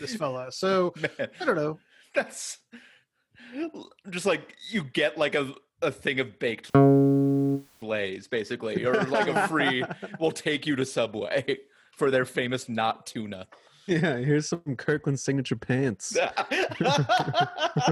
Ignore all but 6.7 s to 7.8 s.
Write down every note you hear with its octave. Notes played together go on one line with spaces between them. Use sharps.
C#3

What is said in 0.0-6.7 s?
this fella. So Man. I don't know. That's just like you get like a a thing of baked